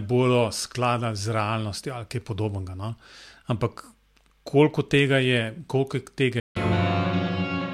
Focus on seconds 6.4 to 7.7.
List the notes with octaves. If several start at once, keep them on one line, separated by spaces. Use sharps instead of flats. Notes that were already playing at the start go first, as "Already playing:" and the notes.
G2 B2 F3 A3 C#4
F#2 C#4 F#5
C#4